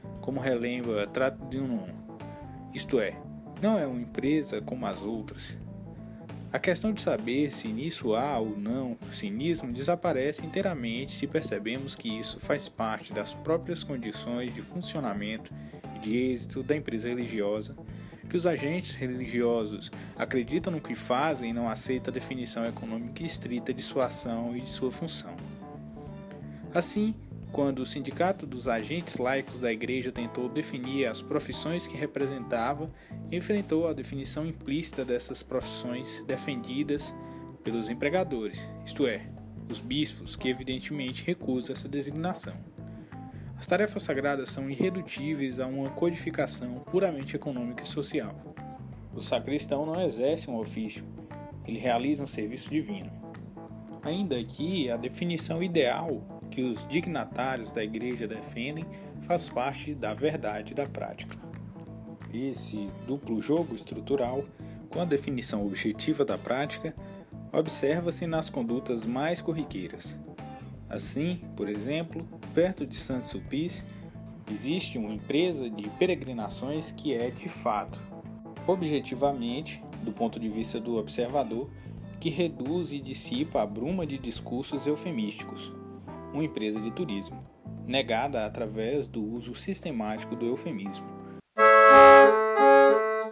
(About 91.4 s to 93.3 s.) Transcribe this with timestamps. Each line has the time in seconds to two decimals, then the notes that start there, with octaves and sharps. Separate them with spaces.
91.58 A3 C#5 E5
91.91 C#4 G#4
92.23 A3
92.56 C#4 G#4
92.89 A3